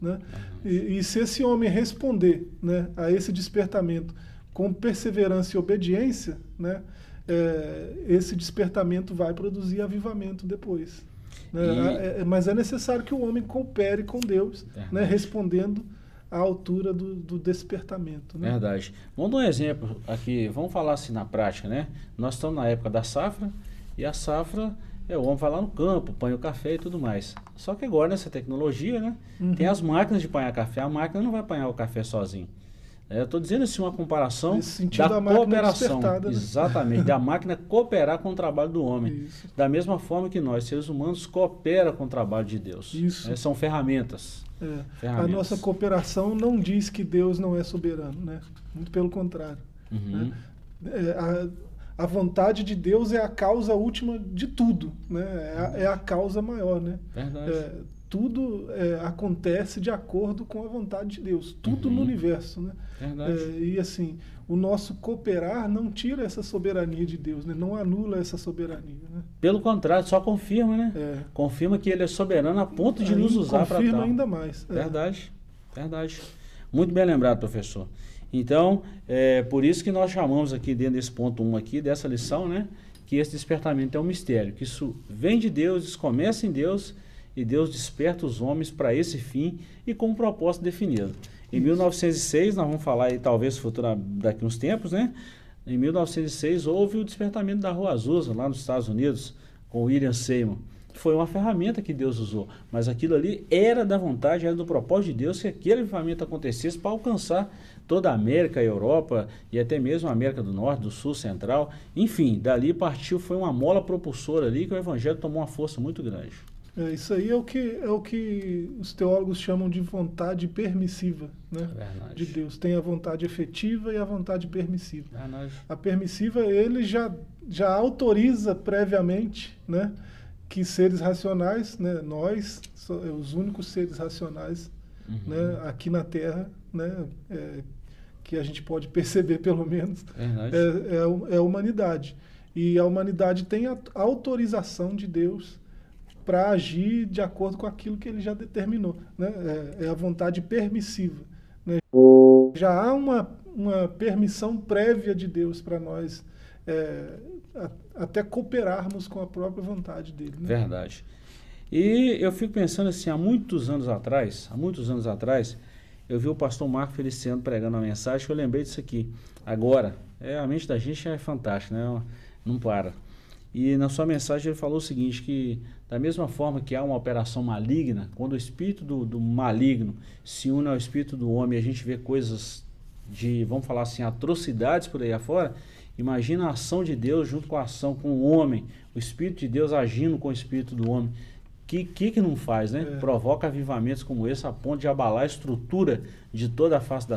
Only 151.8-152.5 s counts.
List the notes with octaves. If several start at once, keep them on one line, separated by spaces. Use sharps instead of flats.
C3